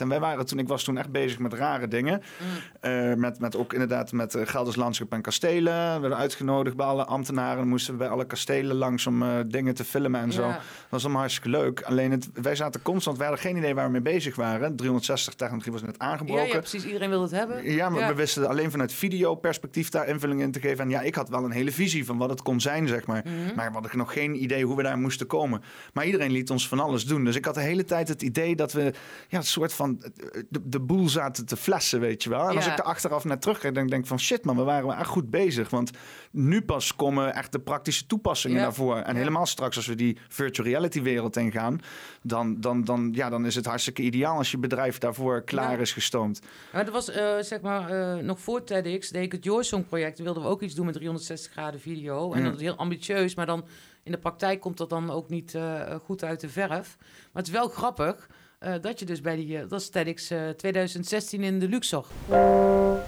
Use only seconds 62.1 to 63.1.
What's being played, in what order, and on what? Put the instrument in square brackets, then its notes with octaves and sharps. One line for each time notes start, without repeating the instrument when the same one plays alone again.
[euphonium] G3 [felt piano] C5 F5